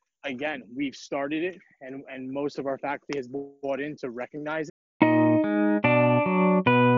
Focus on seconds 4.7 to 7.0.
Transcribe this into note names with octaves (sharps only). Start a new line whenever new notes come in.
A#2 D#4 D#5
G#3
B2 D4 D5
F#3
B2 B3 B4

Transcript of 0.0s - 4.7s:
again, we've started it and, and most of our faculty has bought in to recognize